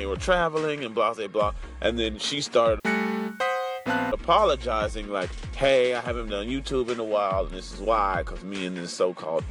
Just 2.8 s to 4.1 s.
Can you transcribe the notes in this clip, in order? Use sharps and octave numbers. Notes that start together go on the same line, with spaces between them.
G3 A3 G#5 F#6 A#6 C#7
C5 F#5 D#6 B6
A#1 B3 C4 F5 A5 F#6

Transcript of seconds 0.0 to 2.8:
were traveling and blah blah blah. And then she started